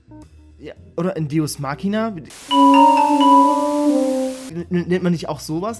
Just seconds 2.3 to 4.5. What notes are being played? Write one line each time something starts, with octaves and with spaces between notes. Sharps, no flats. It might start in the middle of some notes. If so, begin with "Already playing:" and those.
C#4 B5
A#5
D4
A5
C#4
B5
D4
C4